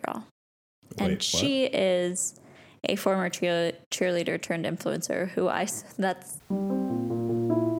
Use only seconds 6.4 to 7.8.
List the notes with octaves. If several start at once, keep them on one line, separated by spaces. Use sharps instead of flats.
G3
C4
A#2
A#2
A#2
E4